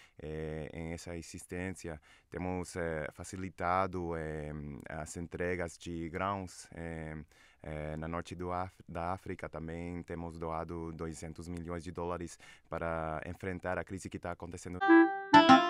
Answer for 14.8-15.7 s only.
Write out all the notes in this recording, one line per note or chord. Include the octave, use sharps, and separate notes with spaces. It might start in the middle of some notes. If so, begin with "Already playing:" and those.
Already playing: G4
E4
D4 E4
C4 F4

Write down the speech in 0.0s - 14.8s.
é, em essa assistência. Temos é, facilitado as entregas de grãos na norte do Af da África. Também temos doado 200 milhões de dólares para enfrentar a crise que está acontecendo